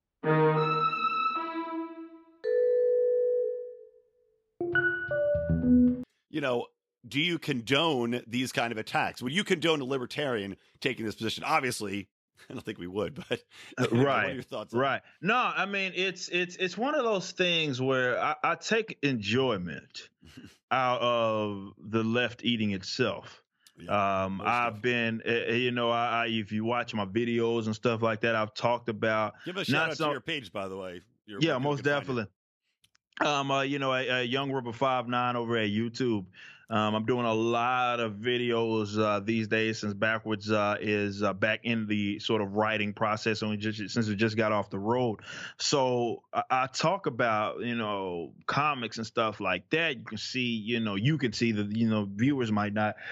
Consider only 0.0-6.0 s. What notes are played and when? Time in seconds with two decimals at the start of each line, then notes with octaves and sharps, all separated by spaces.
0.24 D#3
0.59 E6
1.39 E4
2.44 A4 B4
4.61 F4
4.75 F#6
5.11 D5
5.35 E2
5.50 E2
5.63 B3